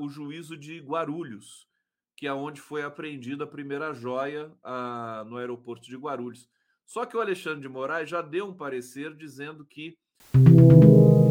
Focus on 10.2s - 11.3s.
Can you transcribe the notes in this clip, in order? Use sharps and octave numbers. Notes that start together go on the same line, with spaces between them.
C3
E3
C3
D#3
G#3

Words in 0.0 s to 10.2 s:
o juízo de Guarulhos, que é onde foi apreendida a primeira joia a, no aeroporto de Guarulhos. Só que o Alexandre de Moraes já deu um parecer dizendo que